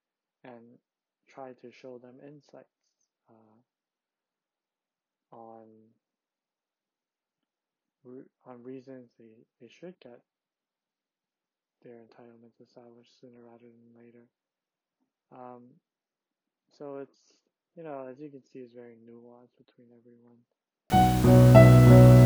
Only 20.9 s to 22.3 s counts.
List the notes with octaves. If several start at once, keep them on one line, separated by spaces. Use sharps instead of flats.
B1 F#5
B2 F#3
B1 E5
B2 F#3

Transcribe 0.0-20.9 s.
And try to show them insights uh, on on reasons they, they should get their entitlements established sooner rather than later. Um, so it's, you know, as you can see, it's very nuanced between everyone.